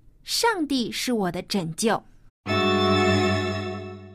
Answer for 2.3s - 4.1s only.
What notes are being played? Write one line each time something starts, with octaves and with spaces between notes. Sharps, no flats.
G2 G#3 F#4 E5 E6 A6